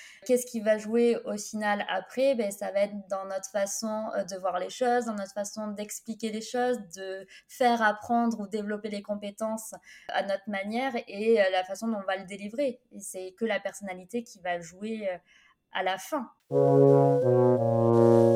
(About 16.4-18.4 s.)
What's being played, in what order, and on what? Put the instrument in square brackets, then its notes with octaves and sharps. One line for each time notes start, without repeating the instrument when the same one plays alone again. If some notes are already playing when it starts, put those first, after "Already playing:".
[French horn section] C#3 [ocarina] B4
[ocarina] B4
[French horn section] B2 [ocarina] C5
[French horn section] A#2 [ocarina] C#5
[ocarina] D5
C#5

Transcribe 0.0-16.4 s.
Qu'est-ce qui va jouer au final après? Ben, Ça va être dans notre façon euh, de voir les choses, dans notre façon d'expliquer les choses, de faire apprendre ou développer les compétences à notre manière et euh, la façon dont on va le délivrer. C'est que la personnalité qui va jouer euh, à la fin.